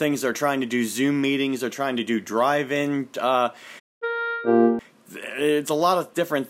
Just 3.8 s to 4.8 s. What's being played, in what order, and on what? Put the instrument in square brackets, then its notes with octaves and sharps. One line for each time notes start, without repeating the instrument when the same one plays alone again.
[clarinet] A#4
[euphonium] A#2 [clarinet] G4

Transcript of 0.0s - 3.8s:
things. They're trying to do Zoom meetings. They're trying to do drive-in. Uh,